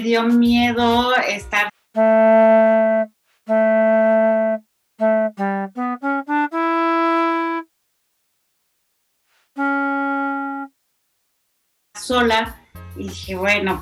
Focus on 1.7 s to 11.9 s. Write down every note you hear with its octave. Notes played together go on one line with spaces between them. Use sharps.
A3
A3
A3
G3
B3
C#4
D4
E4
C#4